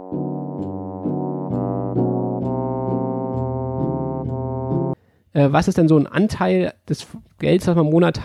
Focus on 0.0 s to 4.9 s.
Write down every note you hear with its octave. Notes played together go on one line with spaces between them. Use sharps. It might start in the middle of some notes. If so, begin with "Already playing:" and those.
Already playing: F#2
D3 F#3 B3 D#4
G2
D3 F#3 B3 D#4
B1 G2
G#2 B2 F#3 A#3 C#4
B1 C3
B2 F#3 A#3 C#4
E1
D#2 C#3 F3
E1 C3
C#3 F3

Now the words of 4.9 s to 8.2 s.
äh, was ist denn so ein Anteil des Gelds, was man im Monat